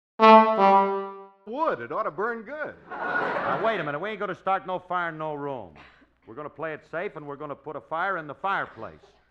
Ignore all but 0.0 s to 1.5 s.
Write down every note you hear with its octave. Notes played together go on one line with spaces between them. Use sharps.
A3
G3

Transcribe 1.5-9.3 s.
wood. It ought to burn good. Now, wait a minute. We ain't going to start no fire in no room. We're going to play it safe, and we're going to put a fire in the fireplace.